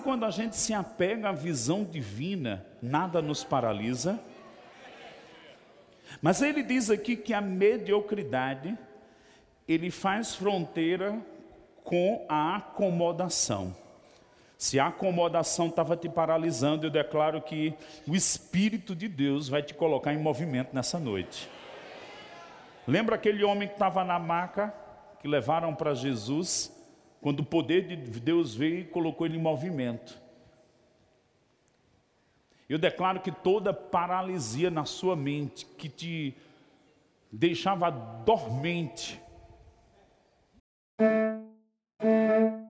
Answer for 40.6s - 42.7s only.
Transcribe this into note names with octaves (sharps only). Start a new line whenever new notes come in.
A3
A3